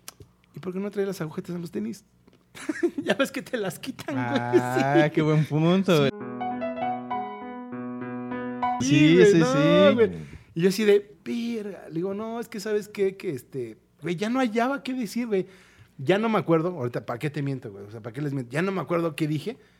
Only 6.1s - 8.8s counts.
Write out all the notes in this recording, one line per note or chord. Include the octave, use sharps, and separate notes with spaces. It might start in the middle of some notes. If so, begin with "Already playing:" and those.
Already playing: G#3
B2
F#5
B3
E5
E5
B2 F#5
G#3 F#5 B5
B3
B2
B2
B3
F#5 B5